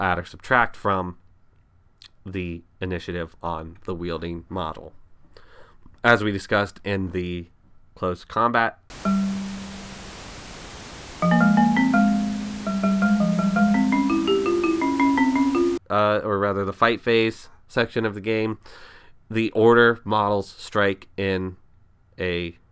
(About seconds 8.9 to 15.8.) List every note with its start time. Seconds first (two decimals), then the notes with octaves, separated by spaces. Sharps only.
9.05 G3
11.22 F3
11.31 A#3
11.41 G#3
11.57 A#3
11.77 C4
11.94 G#3
12.67 G3
12.84 G3
13.02 G#3
13.20 F3
13.39 G3
13.56 G#3
13.74 C4
13.92 C#4
14.10 E4
14.27 G4
14.46 F4
14.64 E4
14.82 C#4
15.00 C#4
15.18 C4
15.36 C#4
15.55 F4